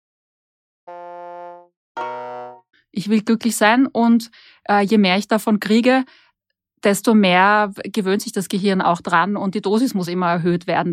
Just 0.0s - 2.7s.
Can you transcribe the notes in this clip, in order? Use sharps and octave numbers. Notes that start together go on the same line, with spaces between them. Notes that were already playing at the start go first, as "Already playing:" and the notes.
F3
B2 F#4 A#4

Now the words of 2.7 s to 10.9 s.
ich will glücklich sein und äh, je mehr ich davon kriege, desto mehr gewöhnt sich das Gehirn auch dran und die Dosis muss immer erhöht werden.